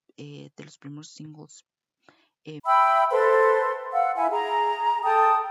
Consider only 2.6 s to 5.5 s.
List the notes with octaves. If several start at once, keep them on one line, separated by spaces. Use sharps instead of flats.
E5 G5 B5 E6
A4 B4 C5 C6
F5 F#5 E6
E4 E5 G#5
G#4 A#5
A4 G5 A5 D#6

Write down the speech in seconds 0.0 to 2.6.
eh, de los primeros singles eh,